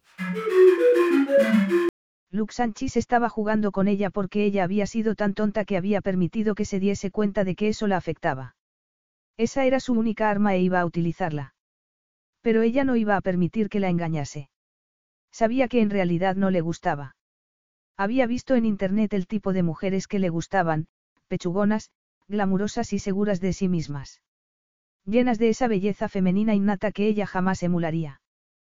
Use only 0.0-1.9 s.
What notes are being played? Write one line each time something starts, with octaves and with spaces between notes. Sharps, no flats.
F#3
A4
F#4
F4
B4
F4
C#4
C#5
A3
G3
F4